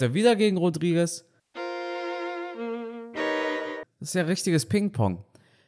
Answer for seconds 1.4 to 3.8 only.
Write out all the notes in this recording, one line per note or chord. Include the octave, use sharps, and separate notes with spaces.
F4 A#4 C5
A#3
D#4 G4 A#4 B4 C#5 D#5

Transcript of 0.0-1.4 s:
er wieder gegen Rodriguez.